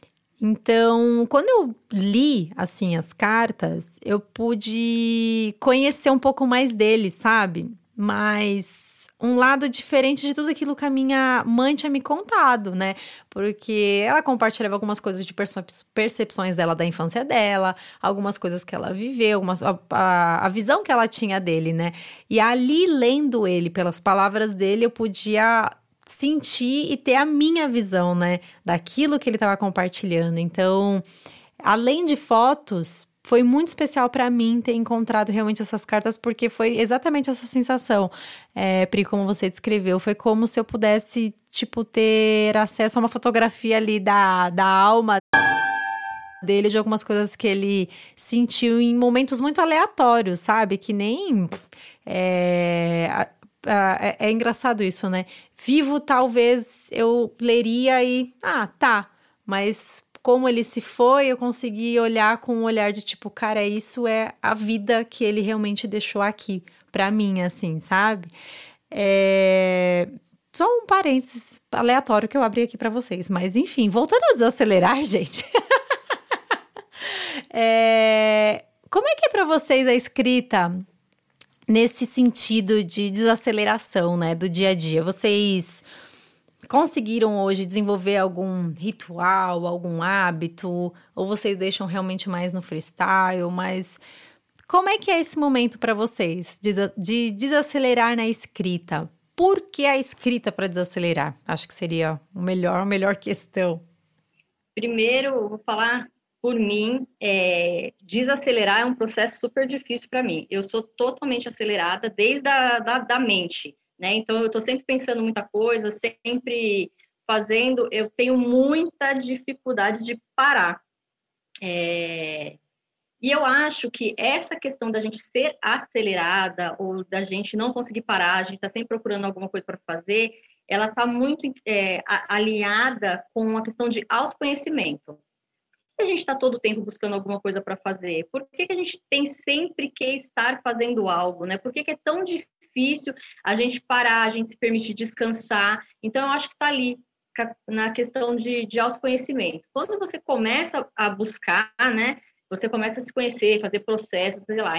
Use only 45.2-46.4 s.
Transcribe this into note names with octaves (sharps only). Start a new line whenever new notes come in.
G5 A5 G6 G#6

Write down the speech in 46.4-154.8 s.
dele, de algumas coisas que ele sentiu em momentos muito aleatórios, sabe? Que nem. É, é, é engraçado isso, né? Vivo, talvez eu leria e. Ah, tá. Mas como ele se foi, eu consegui olhar com um olhar de tipo, cara, isso é a vida que ele realmente deixou aqui para mim, assim, sabe? É... Só um parênteses aleatório que eu abri aqui para vocês, mas enfim, voltando a desacelerar, gente. é... Como é que é para vocês a escrita nesse sentido de desaceleração, né, do dia a dia? Vocês conseguiram hoje desenvolver algum ritual, algum hábito? Ou vocês deixam realmente mais no freestyle? Mas como é que é esse momento para vocês de desacelerar na escrita? Por que a escrita para desacelerar? Acho que seria o melhor, a melhor questão. Primeiro, vou falar por mim, é, desacelerar é um processo super difícil para mim. Eu sou totalmente acelerada desde a da, da mente, né? Então, eu estou sempre pensando muita coisa, sempre fazendo. Eu tenho muita dificuldade de parar. É, e eu acho que essa questão da gente ser acelerada ou da gente não conseguir parar, a gente está sempre procurando alguma coisa para fazer, ela está muito é, alinhada com a questão de autoconhecimento. Por que a gente está todo o tempo buscando alguma coisa para fazer? Por que, que, a gente tem sempre que estar fazendo algo? Né? Por que, que é tão difícil a gente parar, a gente se permitir descansar? Então, eu acho que está ali na questão de, de autoconhecimento. Quando você começa a buscar, né, você começa a se conhecer, fazer processos, sei lá,